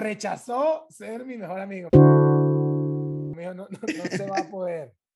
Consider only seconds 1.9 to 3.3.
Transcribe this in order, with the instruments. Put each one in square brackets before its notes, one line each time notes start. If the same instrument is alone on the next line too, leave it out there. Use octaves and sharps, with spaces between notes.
[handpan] D3 D4 E4 F#4 C5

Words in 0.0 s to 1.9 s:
rechazó ser mi mejor amigo.